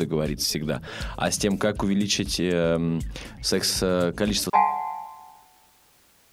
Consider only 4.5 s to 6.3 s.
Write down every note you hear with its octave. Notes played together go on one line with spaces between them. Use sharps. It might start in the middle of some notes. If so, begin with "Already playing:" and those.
F5 F#5 G#5 A5 C6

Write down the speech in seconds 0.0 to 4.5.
договориться всегда. А с тем, как увеличить эм, секс, э, количество